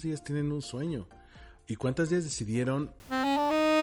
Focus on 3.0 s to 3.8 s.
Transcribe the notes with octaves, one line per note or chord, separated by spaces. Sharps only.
C4
C#4
D4
D#4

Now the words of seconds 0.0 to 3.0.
días tienen un sueño. ¿Y cuántas días decidieron